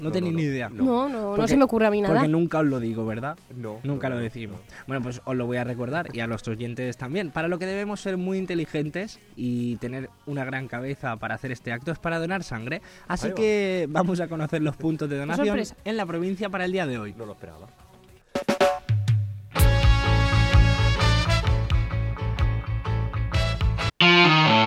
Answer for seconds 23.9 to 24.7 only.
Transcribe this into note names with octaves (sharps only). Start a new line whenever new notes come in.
F3
D#3
A2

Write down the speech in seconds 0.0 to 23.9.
¿No tenéis ni idea? No, no, no, Porque- se me ocurre a mí nada. Porque nunca os lo digo, ¿verdad? No, Nunca no, lo no, decimos. Bueno, pues os lo voy a recordar y a nuestros oyentes también. Para lo que debemos ser muy inteligentes y tener una gran cabeza para hacer este acto es para donar sangre. Así va. que vamos a conocer los puntos de donación en la provincia para el día de hoy. No lo esperaba.